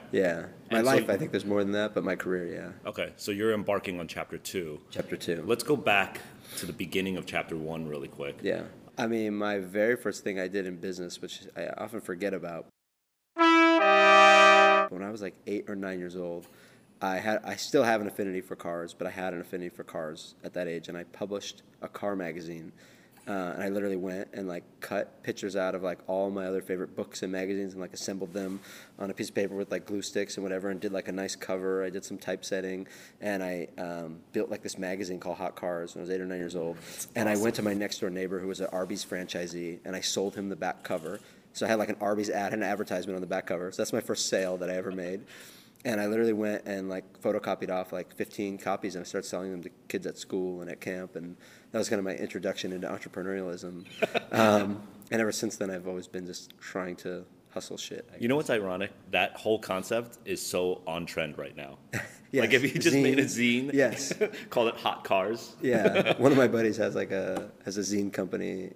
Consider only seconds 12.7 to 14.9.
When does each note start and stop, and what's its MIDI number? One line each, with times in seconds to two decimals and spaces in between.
13.39 13.76 64
13.80 14.84 55
13.80 14.84 64
13.80 14.84 67
13.80 14.84 74
13.80 14.84 75